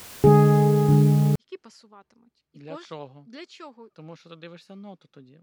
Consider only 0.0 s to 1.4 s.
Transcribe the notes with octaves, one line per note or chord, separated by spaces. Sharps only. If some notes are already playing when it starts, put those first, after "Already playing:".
D3 G#3 G#4
D3 G#3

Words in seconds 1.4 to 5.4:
Які пасуватимуть? І Для кож- чого? Для чого? Тому що ти дивишся ноту тоді.